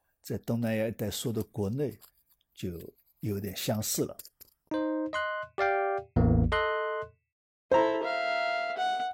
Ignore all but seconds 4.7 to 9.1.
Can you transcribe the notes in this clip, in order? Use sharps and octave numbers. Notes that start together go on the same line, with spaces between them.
D#4 C5
D#5 C6 F#6
G4 D5 F5 G5
A1 E2 E3 A#3
A4 D#5 C6 F#6
E4 A4 C5 A#5
E5 F5
F#5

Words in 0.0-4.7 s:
在东南亚一带说的国内就有点相似了。